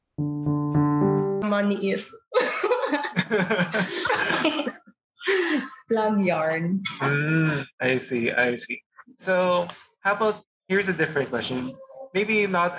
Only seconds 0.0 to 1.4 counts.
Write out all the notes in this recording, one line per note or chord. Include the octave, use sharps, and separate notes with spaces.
D3
D3
D3
G3